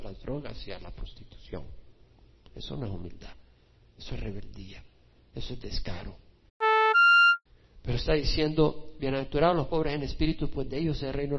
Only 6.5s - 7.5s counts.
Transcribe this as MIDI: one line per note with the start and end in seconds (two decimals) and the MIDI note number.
6.61 6.90 69
6.94 7.31 89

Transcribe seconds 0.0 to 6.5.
las drogas y a la prostitución. Eso no es humildad, eso es rebeldía, eso es descaro.